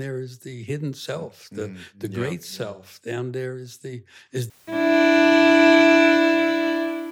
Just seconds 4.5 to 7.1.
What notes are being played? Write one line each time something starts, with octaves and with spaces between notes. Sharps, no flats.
D4 E4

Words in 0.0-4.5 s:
there is the hidden self, the, mm, the great yeah. self. Down there is the, is